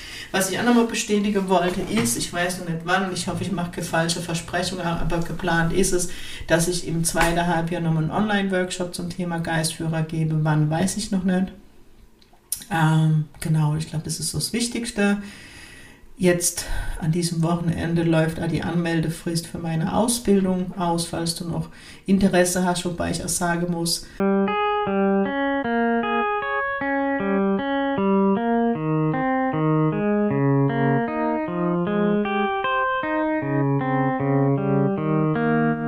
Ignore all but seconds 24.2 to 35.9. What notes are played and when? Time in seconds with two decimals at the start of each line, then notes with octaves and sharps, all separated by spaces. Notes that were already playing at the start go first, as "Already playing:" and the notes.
Already playing: G3
24.48 G#4
24.87 G3
25.25 C#4
25.64 A#3
26.03 G#4
26.42 C#5
26.81 C#4
27.20 G3
27.59 C#4
27.98 G3
28.37 A#3
28.75 D#3
29.14 C4
29.53 D#3
29.92 G#3
30.31 C#3
30.69 A#3
31.08 D#4
31.48 F3
31.87 G#3
32.25 G4
32.64 C5
33.03 D#4
33.42 C#3
33.81 C4
34.20 C#3
34.58 G3
34.98 D#3
35.35 A#3